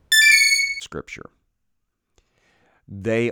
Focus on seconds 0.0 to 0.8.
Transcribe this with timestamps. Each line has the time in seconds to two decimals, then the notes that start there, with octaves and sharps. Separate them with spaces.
0.12 A6
0.22 D7
0.31 C#7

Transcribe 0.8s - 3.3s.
Scripture. They